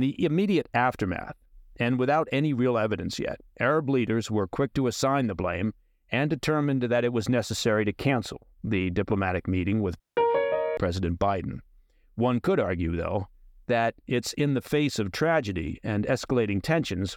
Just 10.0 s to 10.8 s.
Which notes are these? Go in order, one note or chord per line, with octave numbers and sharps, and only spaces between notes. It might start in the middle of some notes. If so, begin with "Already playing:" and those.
A#4
C#5
D#5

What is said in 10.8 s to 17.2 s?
President Biden. One could argue, though, that it's in the face of tragedy and escalating tensions